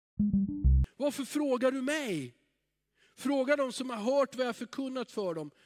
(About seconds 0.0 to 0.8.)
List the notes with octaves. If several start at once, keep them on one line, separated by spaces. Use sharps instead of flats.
G#3
G3
D4
C2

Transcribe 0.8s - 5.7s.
Varför frågar du mig? Fråga de som har hört vad jag förkunnat för dem.